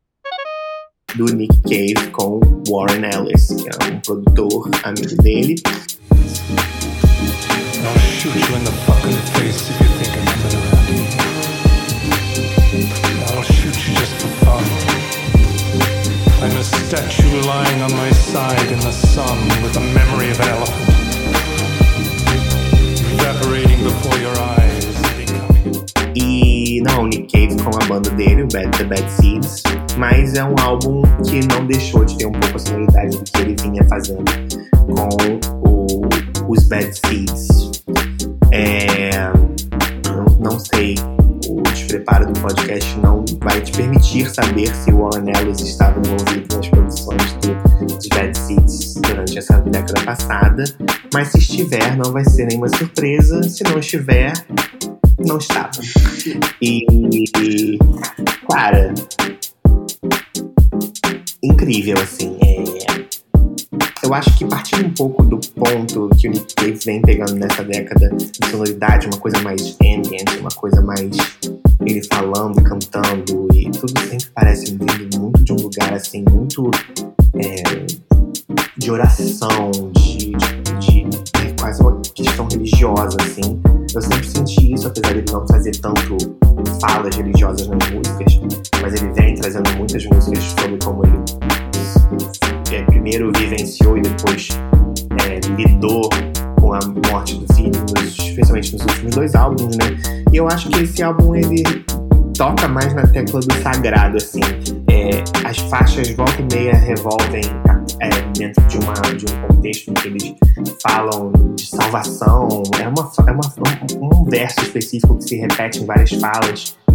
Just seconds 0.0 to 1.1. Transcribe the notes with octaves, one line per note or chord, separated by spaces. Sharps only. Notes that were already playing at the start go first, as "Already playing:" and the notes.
C#5
F#5
C#5
D#5